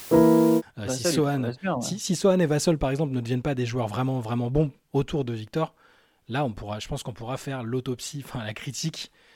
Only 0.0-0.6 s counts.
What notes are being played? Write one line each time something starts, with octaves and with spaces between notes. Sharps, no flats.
E3 A#3 E4 A#4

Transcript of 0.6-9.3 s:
si, Sohan, si, Sohan et Vassell par exemple ne deviennent pas des joueurs vraiment, vraiment bons autour de Victor, là on pourra, je pense qu'on pourra faire l'autopsie, enfin la critique